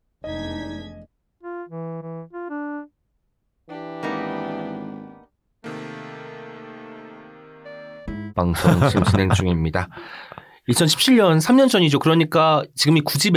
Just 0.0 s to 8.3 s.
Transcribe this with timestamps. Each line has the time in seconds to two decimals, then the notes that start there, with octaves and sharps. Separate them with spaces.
0.24 F1 E2 G#3 D4 D#4 D#5 G#6 B6
1.43 F4
1.69 E3
2.02 E3
2.33 F4
2.50 D4
3.69 E3 D4 G4
4.03 G#1 A#3 B3 D#4
5.64 C3 D#3 A3 A#3
7.65 D5
8.08 G#2 E4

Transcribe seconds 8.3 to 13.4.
방송 지금 진행 중입니다. 2017년 3년 전이죠. 그러니까 지금이 9집